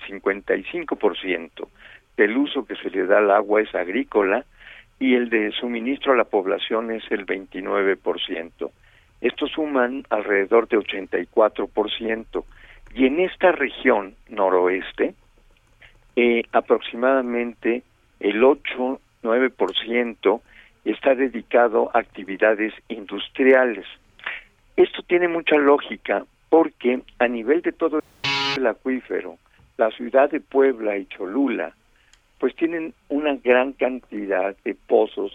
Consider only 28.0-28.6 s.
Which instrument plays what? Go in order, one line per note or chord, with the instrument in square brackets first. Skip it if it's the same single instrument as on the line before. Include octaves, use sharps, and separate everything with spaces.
[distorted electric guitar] C#3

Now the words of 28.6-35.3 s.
el acuífero, la ciudad de Puebla y Cholula, pues tienen una gran cantidad de pozos